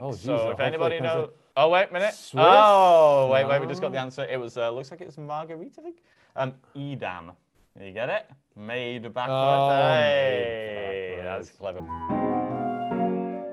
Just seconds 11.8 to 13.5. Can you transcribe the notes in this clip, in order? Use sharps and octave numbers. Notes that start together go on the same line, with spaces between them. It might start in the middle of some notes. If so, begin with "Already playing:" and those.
Already playing: E2
B5
B2 G#3 C4 D#4 G5
F#5
B2 F5
F#3 A#3 C#4
D5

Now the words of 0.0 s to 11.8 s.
Oh, geez, so if anybody it knows. Oh, wait a minute. Swiss? Oh, wait, wait, we just got the answer. It was, uh, looks like it's Marguerite, I think. Um, Edam. You get it? Made backwards. Oh, hey, made that's clever.